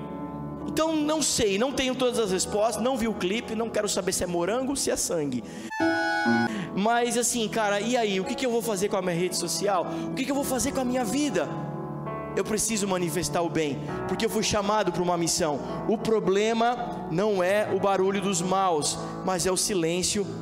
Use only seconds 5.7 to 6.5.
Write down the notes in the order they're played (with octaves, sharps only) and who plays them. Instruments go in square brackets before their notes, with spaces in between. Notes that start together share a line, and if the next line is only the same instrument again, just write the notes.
[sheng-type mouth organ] A5
[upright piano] E4 [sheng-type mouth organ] F#5 G#5
[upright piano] A#2